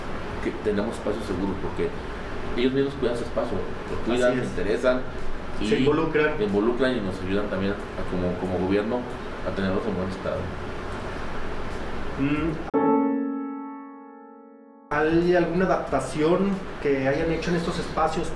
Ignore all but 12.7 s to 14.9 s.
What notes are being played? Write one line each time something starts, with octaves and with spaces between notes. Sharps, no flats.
A3 A#3 C#4 A4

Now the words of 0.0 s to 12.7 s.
que tenemos espacios seguros porque ellos mismos cuidan su espacio, lo cuidan, se interesan y se involucran. involucran y nos ayudan también como, como gobierno a tenerlos en buen estado. Mm,